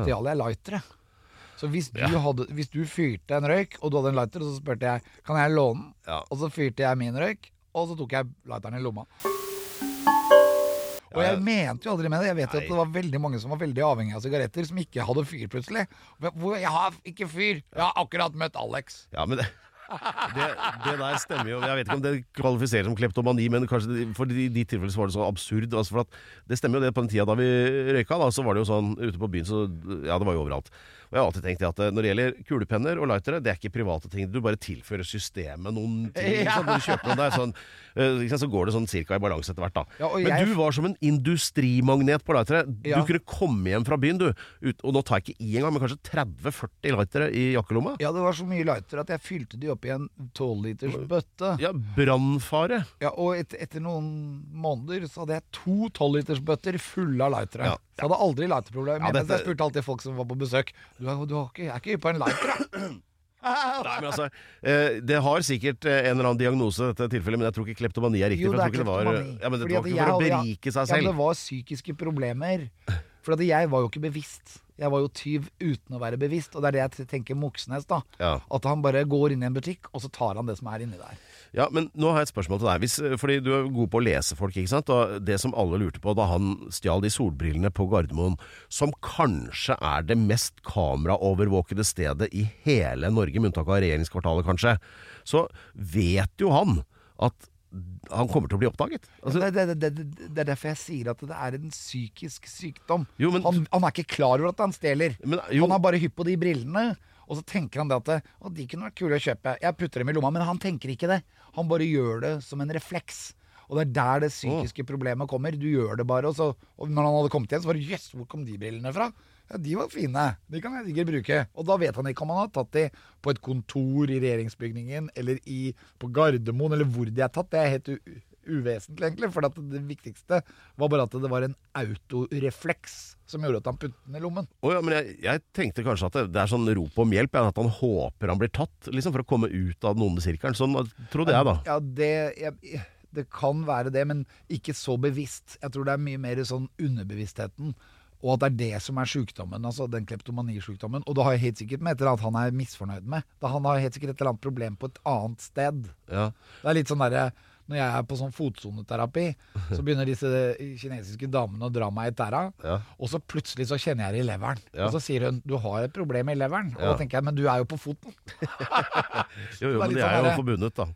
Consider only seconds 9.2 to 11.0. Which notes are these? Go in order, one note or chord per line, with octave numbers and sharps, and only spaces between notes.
G4 G#4
C#4
D#4 G#5 A5 C#6
G4 C5 D5 C6 C#6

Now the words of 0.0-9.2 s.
stjal jeg lightere. Så hvis du, hadde, hvis du fyrte en røyk, og du hadde en lighter, så spurte jeg Kan jeg låne den, Ja. og så fyrte jeg min røyk, og så tok jeg lighteren i lomma.